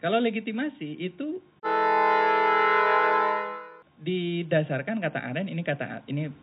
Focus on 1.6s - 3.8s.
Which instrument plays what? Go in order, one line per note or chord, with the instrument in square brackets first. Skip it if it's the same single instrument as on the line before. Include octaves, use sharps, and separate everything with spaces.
[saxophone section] E3 G#3 [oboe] A4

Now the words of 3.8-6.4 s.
didasarkan kata Aren, ini kata ini